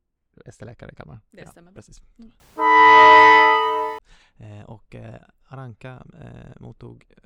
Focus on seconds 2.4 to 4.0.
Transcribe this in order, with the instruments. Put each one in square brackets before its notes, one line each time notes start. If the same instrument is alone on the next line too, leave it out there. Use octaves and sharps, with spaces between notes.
[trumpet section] D#4 A4 D#5 B5